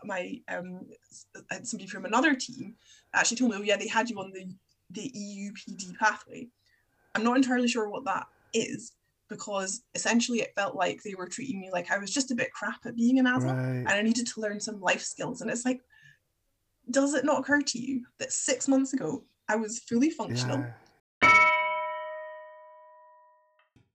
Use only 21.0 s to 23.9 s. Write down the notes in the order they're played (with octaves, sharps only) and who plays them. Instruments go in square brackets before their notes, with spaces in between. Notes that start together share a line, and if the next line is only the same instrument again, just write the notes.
[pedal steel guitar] D#5 B5 E6 [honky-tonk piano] C#7